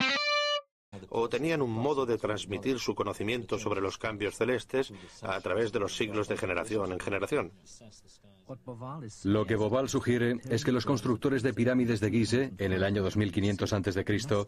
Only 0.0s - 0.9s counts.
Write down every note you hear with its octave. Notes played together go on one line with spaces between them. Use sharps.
C4
C#4
D5